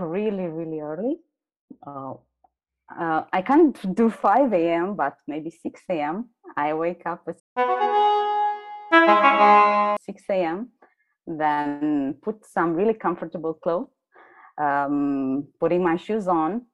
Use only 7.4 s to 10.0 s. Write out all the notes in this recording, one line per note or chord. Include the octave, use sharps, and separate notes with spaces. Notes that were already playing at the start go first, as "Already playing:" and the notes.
B3
F#4
G#4
G#4
E4
G#3
C#4
G#3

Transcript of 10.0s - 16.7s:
6 a.m., then put some really comfortable clothes, um, putting my shoes on,